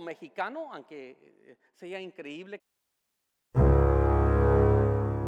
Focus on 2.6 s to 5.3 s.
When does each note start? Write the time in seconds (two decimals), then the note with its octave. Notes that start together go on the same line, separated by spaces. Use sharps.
3.56 C#2 G#2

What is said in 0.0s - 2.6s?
mexicano, aunque eh, sea increíble